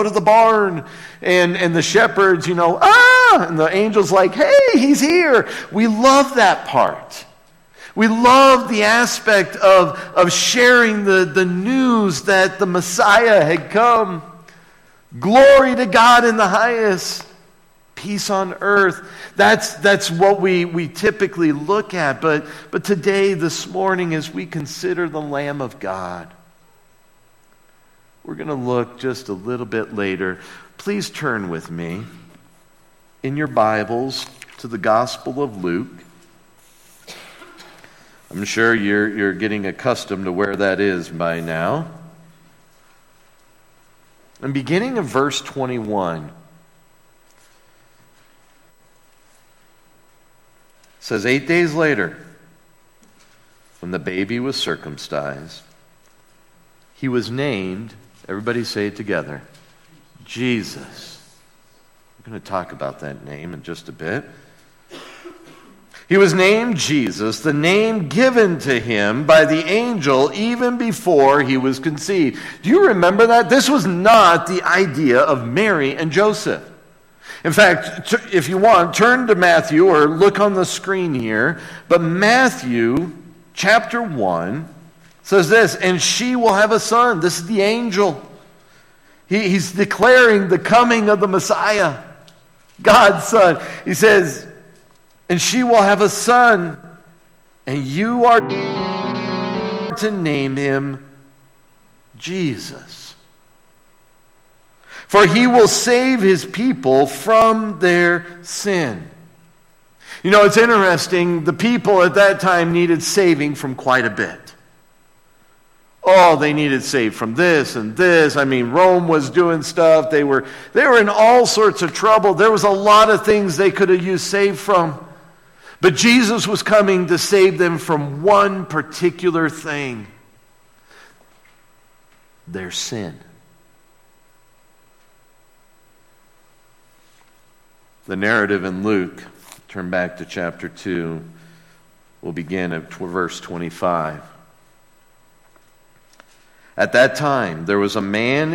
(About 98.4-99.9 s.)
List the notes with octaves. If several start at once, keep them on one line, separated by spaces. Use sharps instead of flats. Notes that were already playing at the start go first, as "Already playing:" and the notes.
Already playing: C3 D#3 B3
G3 A3
F#3 G#3
B2
G#3
F#3
G3 A3